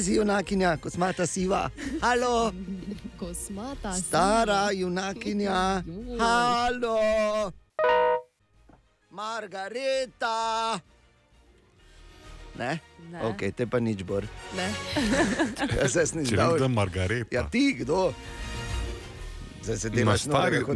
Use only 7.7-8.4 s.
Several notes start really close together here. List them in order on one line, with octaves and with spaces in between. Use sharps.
D#5 B4 A#5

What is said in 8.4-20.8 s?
Margareta. Ne? Ne. Ok, te pa nič bor. Ne. Jaz se nisem Če dal. vidim Margareta. Ja, ti kdo? Zdaj se delaš stari, stari, kot